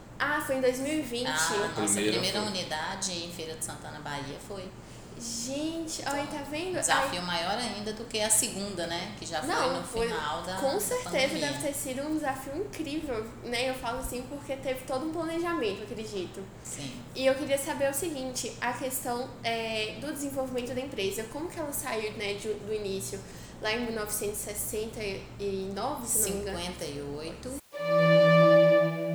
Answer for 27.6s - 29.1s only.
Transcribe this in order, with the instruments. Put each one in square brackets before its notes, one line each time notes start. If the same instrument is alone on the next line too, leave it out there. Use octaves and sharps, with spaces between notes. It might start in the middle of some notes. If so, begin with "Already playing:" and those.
[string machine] E3 [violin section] D5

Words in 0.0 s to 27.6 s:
Ah, foi em 2020. A nossa primeira primeira foi. unidade em Feira de Santana, Bahia, foi. Gente, olha, tá vendo? Desafio Ai, maior ainda do que a segunda, né? Que já foi Não, no foi- final da com certeza pandemia. deve ter sido um desafio incrível, né? Eu falo assim porque teve todo um planejamento, acredito. Sim. E eu queria saber o seguinte, a questão é, do desenvolvimento da empresa, como que ela saiu né, de- do início, lá em 1969, se não me engano, 58.